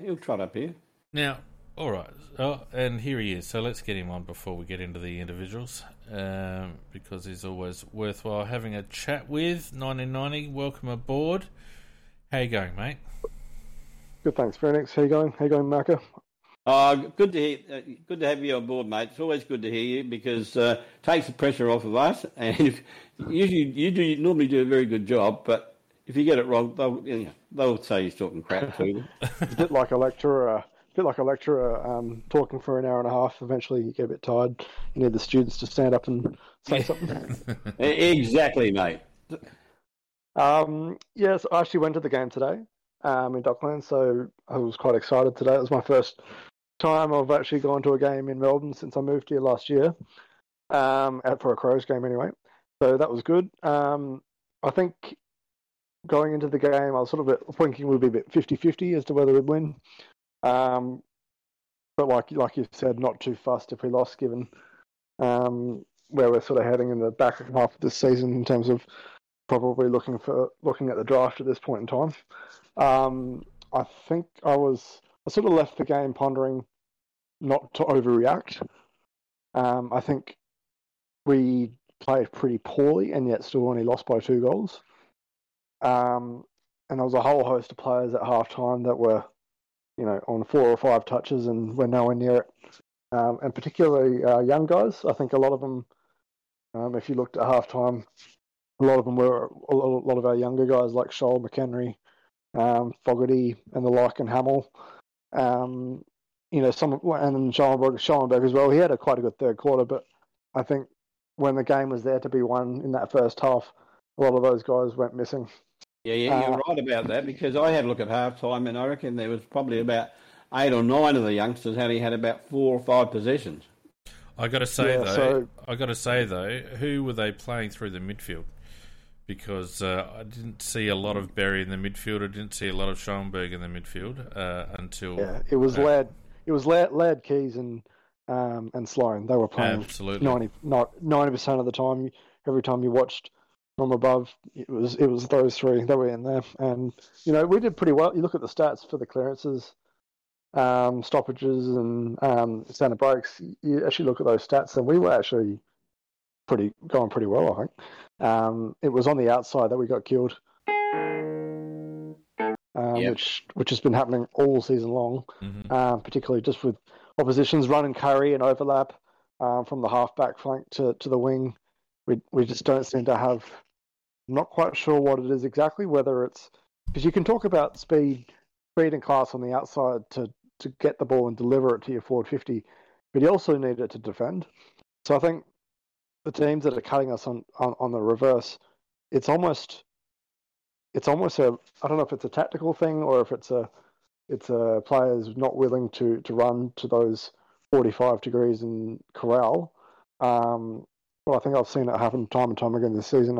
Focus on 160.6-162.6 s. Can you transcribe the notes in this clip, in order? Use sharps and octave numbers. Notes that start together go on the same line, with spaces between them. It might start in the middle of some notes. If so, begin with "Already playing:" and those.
G#4
D#2 D#3
A2 A4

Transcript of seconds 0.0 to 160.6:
He'll trot up here. Now, all right. Oh, and here he is. So let's get him on before we get into the individuals, um, because he's always worthwhile having a chat with. 1990, welcome aboard. How you going, mate? Good, thanks, Phoenix. How you going? How you going, Macca? Uh, good to hear, uh, good to have you on board, mate. It's always good to hear you because uh, it takes the pressure off of us. And if, usually you do normally do a very good job, but if you get it wrong, they'll you know, they'll say you're talking crap to you. it's a bit like a lecturer, uh, a bit like a lecturer um, talking for an hour and a half. Eventually, you get a bit tired. You need the students to stand up and say something. exactly, mate. Um, yes, I actually went to the game today um, in Docklands, so I was quite excited today. It was my first time I've actually gone to a game in Melbourne since I moved here last year, um, out for a Crows game anyway. So that was good. Um, I think going into the game, I was sort of thinking we'd be a bit 50-50 as to whether we'd win. Um, but like like you said, not too fussed if we lost, given um, where we're sort of heading in the back half of this season in terms of probably looking for looking at the draft at this point in time. Um, I think I was I sort of left the game pondering not to overreact. Um, I think we played pretty poorly and yet still only lost by two goals. Um, and there was a whole host of players at halftime that were, you know, on four or five touches and were nowhere near it. Um, and particularly uh, young guys. I think a lot of them, um, if you looked at halftime, a lot of them were a lot of our younger guys like Sholl, McHenry, um, Fogarty, and the like, and Hamill. Um, you know, some and Schoenberg, Schoenberg as well. He had a quite a good third quarter, but I think when the game was there to be won in that first half, a lot of those guys went missing. Yeah, yeah, you're uh, right about that because I had a look at half time and I reckon there was probably about eight or nine of the youngsters only had about four or five possessions. I got to say yeah, though, so, I got to say though, who were they playing through the midfield? because uh, I didn't see a lot of Berry in the midfield. I didn't see a lot of Schoenberg in the midfield uh, until yeah, it was uh, Lad. It was Lad, Lad Keys and um, and Sloane. They were playing absolutely 90 percent of the time. Every time you watched from above, it was it was those three. that were in there, and you know we did pretty well. You look at the stats for the clearances, um, stoppages, and um, center breaks. You actually look at those stats, and we were actually pretty going pretty well. I think um, it was on the outside that we got killed,